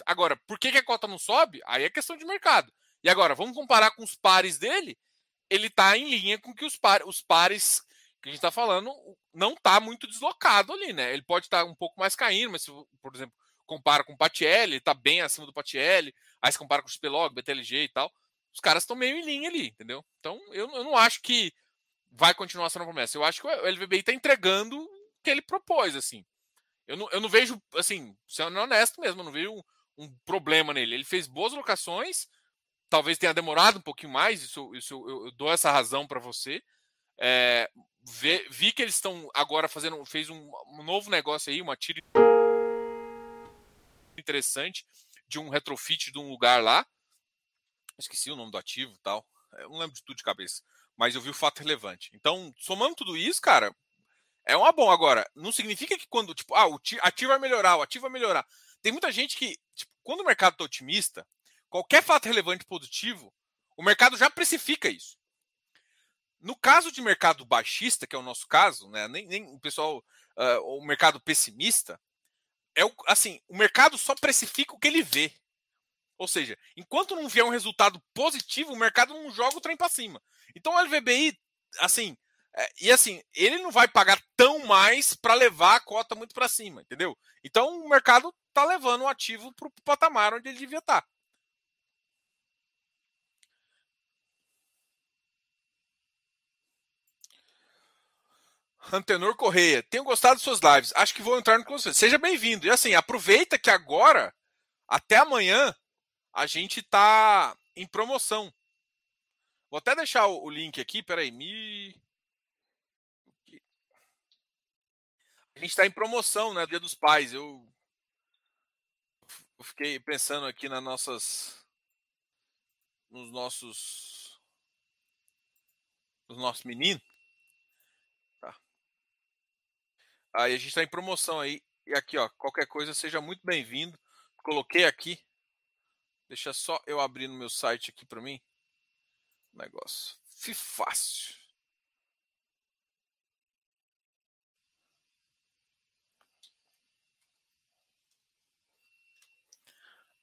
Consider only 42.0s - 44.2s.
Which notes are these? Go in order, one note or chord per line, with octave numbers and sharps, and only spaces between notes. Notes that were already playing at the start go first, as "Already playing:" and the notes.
A#3 G#4 A#4